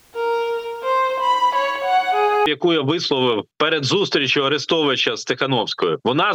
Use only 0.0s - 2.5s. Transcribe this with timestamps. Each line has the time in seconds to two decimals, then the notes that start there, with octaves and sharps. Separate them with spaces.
0.15 A#4
0.83 C5
1.21 B5
1.55 C#5
1.85 F#5
2.15 G#4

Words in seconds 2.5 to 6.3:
яку я висловив перед зустрічю Арестовича з Тихановською, вона